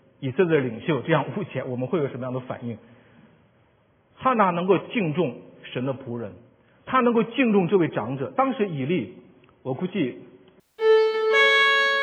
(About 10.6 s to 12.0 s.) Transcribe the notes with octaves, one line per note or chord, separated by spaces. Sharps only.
A4
C#5